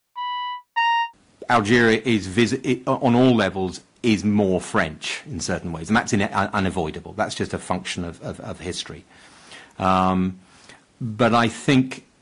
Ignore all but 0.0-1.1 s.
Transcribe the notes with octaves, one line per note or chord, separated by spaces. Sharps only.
B5
A#5